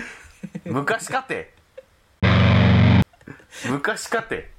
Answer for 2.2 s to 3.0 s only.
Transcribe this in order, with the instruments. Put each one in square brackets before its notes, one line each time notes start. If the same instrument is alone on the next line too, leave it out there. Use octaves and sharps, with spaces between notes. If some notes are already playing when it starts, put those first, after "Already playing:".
[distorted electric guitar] F#2 A#2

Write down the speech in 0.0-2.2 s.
昔かて